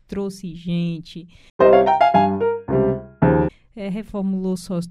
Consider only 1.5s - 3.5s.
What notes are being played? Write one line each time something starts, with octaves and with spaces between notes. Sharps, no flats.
C2 C3 G3 C5 D#5
C#5 F5
G5 A#5
F5 G#5
G2 G3 F5 G#5
A#4
C#2 C3 G3
D#2 C#3 F3